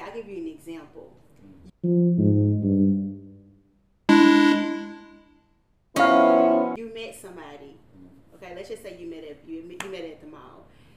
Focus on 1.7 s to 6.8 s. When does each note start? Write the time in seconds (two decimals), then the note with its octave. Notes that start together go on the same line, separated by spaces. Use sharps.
1.83 F3
2.18 G#2
2.63 G2
4.09 G#3 D4 E4
5.96 B2 F3 B3 C#4 E4 D#5 F5